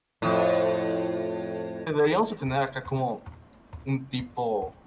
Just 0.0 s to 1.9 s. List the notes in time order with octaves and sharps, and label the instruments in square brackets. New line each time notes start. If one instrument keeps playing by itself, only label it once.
[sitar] F2 A2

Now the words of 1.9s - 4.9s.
deberíamos de tener acá como un tipo